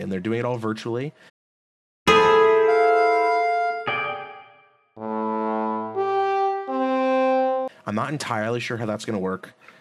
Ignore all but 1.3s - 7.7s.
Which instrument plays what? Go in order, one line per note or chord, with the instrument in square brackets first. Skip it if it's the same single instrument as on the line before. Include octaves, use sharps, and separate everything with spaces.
[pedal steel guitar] E4 C5 E5 [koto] G#4 [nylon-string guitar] A4
[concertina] F5
[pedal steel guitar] G#4 D5 G5
[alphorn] A2
G4
C4